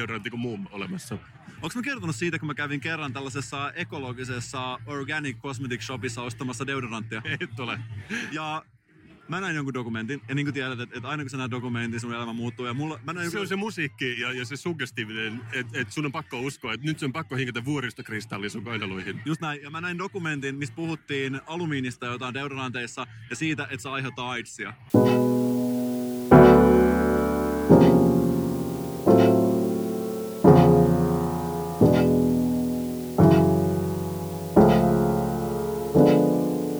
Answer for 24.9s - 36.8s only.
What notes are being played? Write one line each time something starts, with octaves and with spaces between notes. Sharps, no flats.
B2 G#3 B3
D2 D3 F#3 B3 D4
E2 C3 F3 A#3 C#4
A2 F#3 A3 C4 F4
E2 C#3 F3
E2 B2 G#3 B3 D4
F#2 C#3 E3
C#2 C#3 F3 A3
D3 F3 G#3 B3 D4